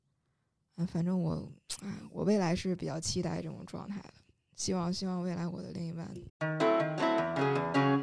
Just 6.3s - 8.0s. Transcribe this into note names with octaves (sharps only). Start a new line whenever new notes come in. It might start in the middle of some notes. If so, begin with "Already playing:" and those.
D#3
F#3 A3 C4 E4
D#3
F#3 A3 C4 E4
E2
C#3 F#3 C#4 G#4
E2
C#3 F#3 C#4 G#4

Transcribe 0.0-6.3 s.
嗯，反正我，哎，我未来是比较期待这种状态的。希望希望未来我的另一半